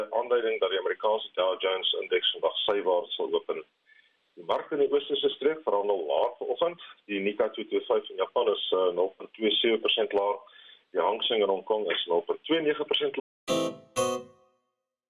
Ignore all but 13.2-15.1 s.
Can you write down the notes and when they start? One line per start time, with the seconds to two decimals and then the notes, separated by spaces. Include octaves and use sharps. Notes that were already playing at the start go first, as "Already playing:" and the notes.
13.48 E3 A3 C4 D#4 G4
13.96 B3 F#4 C5 D#5